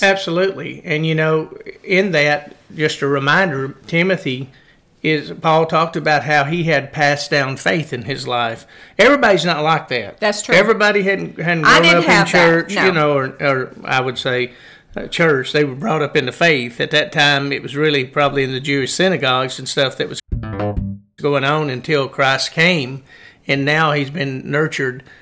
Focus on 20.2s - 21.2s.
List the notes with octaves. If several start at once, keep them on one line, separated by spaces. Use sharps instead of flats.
A#2
A2
G2
G#2
G2